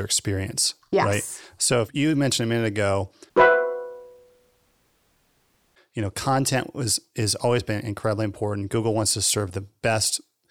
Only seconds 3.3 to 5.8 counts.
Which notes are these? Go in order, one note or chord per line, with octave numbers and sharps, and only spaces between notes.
F#4 B4 C5 E5 F#5